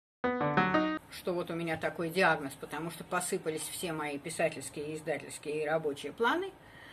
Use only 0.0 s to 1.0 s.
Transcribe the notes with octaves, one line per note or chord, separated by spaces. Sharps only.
B3
D3
F#3
D#4